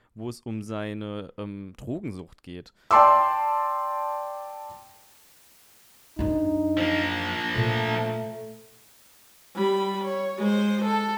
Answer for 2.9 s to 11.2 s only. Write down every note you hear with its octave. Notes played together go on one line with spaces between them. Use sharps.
D5 G5 A5 C6 D6 E6
F#2 D4 D#4
F3 A#3
A#2 A3 F4
G3 B5
C#5
G#3 C5
A4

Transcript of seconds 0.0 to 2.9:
wo es um seine ähm, Drogensucht geht.